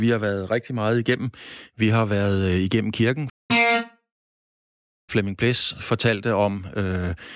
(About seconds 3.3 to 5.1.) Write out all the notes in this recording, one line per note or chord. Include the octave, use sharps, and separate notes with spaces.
A#3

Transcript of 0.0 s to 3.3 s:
Vi har været rigtig meget igennem. Vi har været øh, igennem kirken.